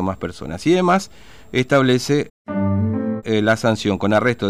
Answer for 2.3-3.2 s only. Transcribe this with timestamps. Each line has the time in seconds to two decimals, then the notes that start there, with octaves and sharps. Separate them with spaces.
2.48 G2 D4
2.78 A2
2.93 C4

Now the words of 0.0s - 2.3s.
o más personas. Y además establece